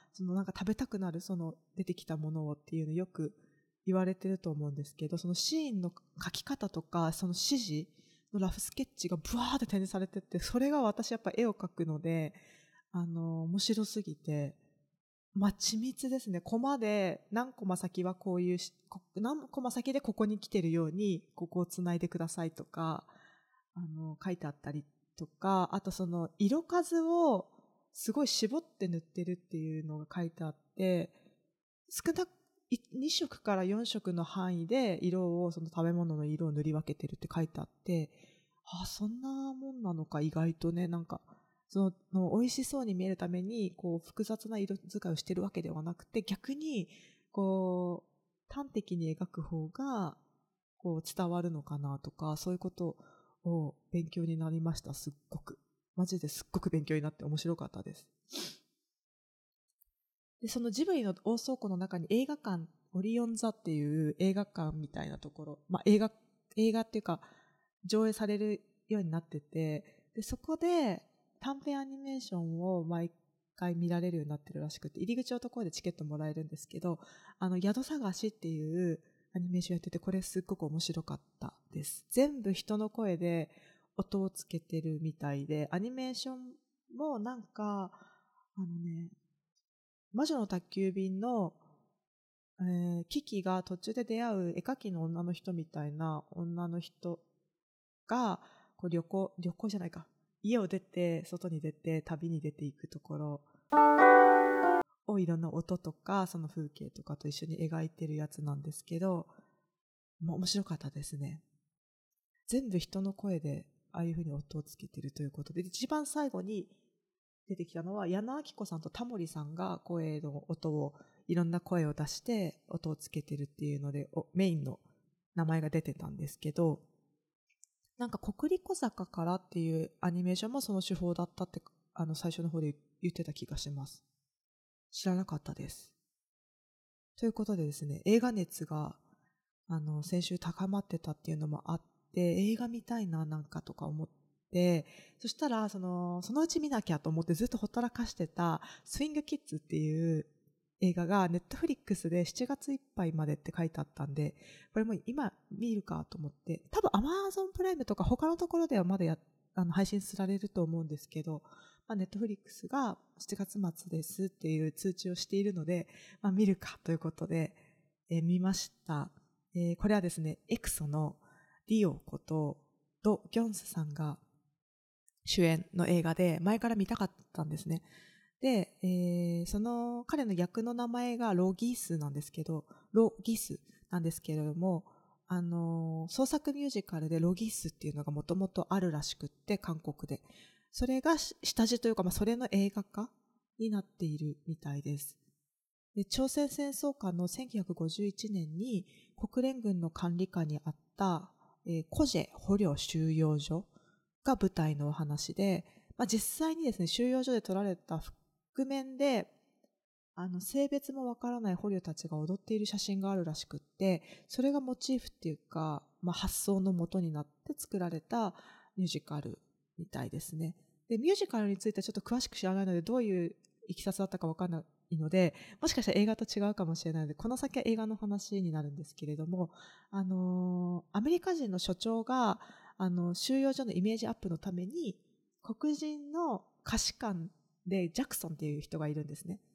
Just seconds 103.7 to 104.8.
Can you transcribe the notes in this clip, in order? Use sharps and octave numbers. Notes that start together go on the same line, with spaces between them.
D4 A4
F#4 G4 B4 F#5
F4